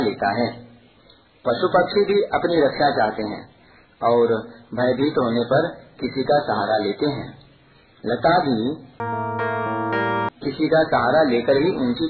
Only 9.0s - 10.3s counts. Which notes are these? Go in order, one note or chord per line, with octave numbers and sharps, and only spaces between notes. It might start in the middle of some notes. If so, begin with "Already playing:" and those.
Already playing: A2 A#3 A#4
A3
A3 A#3 A#4
A2
G3 A#3 A#4